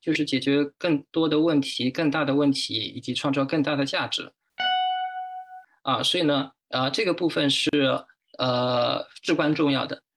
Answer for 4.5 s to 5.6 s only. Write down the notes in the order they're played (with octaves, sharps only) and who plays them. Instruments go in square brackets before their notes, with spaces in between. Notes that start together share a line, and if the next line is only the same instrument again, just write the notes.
[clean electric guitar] F#5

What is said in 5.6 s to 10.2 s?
啊，所以呢，啊，这个部分是呃至关重要的。